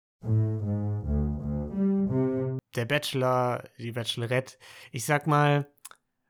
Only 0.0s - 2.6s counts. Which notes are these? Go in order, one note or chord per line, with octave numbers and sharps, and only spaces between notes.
A2
G#2
D2
D2
G3
C3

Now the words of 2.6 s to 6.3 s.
der Bachelor, die Bachelorette. Ich sag mal,